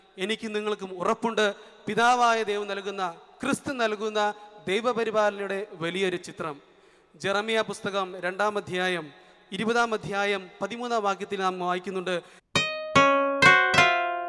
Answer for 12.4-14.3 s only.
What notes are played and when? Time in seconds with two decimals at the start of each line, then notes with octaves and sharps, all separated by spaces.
12.55 D#5
12.96 C#4
13.42 F#4 C5
13.74 F4 E5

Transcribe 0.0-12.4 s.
എനിക്ക് നിങ്ങൾക്കും ഉറപ്പുണ്ട്. പിതാവായ ദൈവം നൽകുന്ന ക്രിസ്തു നൽകുന്ന ദൈവപരിപാലനയുടെ വലിയൊരു ചിത്രം. ജെറമിയ പുസ്തകം രണ്ടാം അധ്യായം ഇരുപതാം അധ്യായം പതിമൂന്നാം വാക്യത്തിൽ നാം വായിക്കുന്നുണ്ട്